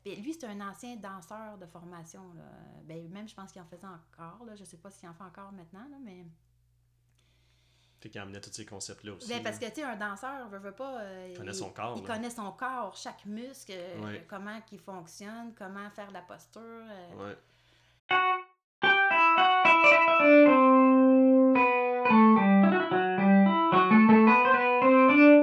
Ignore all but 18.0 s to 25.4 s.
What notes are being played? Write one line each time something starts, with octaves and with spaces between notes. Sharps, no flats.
F#4 F#5
G4 G5
E4 E5
F#4 F#5
E4 E5
D5
E4 E5
E5
D4 D5
C4 C5
B3 B4
B4
A3 A4
G3 G4
E4
F#4
E4
F#3 F#4
G3 G4
E4
F#3 F#4
A3 A4
A3 A4
B3 B4
C5
B3 B4
C4 C5
D4 D5